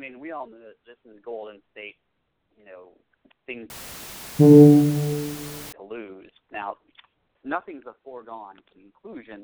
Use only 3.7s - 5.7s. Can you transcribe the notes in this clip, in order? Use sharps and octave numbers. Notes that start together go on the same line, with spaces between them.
D3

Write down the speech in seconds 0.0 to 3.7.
mean, we all know that this is Golden State, you know, thing